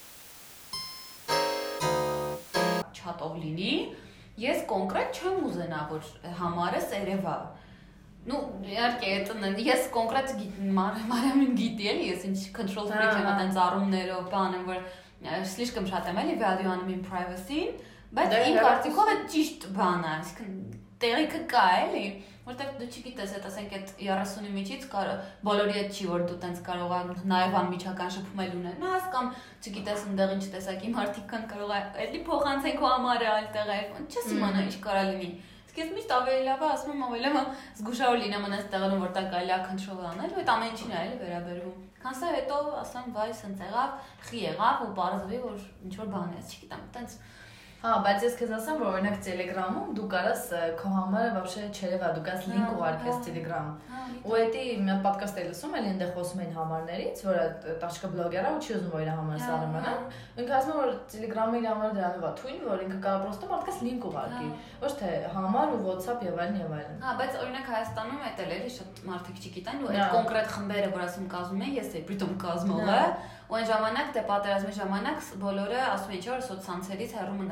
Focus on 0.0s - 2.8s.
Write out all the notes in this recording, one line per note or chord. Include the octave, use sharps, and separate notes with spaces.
C6
A#3 C4 D#4 G#4 C#5 E5
D2 D#4 F5 B5 D#6
F3 G#3 A#3 E4 F4 C#5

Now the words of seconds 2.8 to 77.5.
չաթով լինի, ես կոնկրետ չեմ ուզենա, որ համարես Երևա։ Ну, իհարկե, այտն ես կոնկրետ գիտեմ, Մարիամին գիտի էլի, ես ինչ control freak եմ այդտենց առումներով, բան եմ, որ slishkam շատ եմ էլի value անում in privacy-ին, Բայց իմ կարծիքով է ճիշտ բան է, այսինքն տեղիքը կա էլի, որտեղ դու չգիտես, այդ ասենք այդ 30-ի միջից կարող բոլորի հետ չի որ դու տենց կարող ես նաև անմիջական շփումել ունենաս կամ չգիտես ընդեղ ինչ տեսակի մարդիկ կան կարող է էլի փոխանցեն քո համարը այլ տեղեր, չես իմանա ինչ կարա լինի։ Իսկ ես միշտ ավելի լավ է ասում եմ ավելի լավ զգուշավոր լինեմ անես տեղերում որտեղ կարելի է control անել ու այդ ամեն ինչին է էլի վերաբերվում։ Քանսա հետո ասեմ վայ սենց եղավ, խի եղավ ու բարձվի որ ինչ որ բան է, չգիտեմ, տենց Հա, բայց ես քեզ ասեմ, որ օրինակ Telegram-ում դու կարաս ը, քո համարը вообще չերևա, դու կարաս link Հա, ուղարկես հա։ Telegram։ Հա, Ու էդի մի պոդքասթ էլ լսում եմ, այնտեղ խոսում են համարներից, որ այդ տաշկա բլոգերա ու չի ուզում որ իր համարը Հա, սարմանա։ Ինքը ասում է, որ Telegram-ի իր համարը դրանով է թույն, որ ինքը կարող պրոստը մարդկաս link ուղարկի, ոչ թե համար ու WhatsApp եւ այլն եւ այլն։ Հա, բայց օրինակ Հայաստանում այդ էլ էլի շատ մարդիկ չգիտեն ու Հա։ այդ կոնկրետ խմբերը, որ ասում կազմում են, ես էլ պրիտոմ կազմողը, Հա։ ու այն ժամանակ դե պատերազմի ժամանակ բոլորը ասում են, չէ՞ որ սոցցանցերից հեռում են,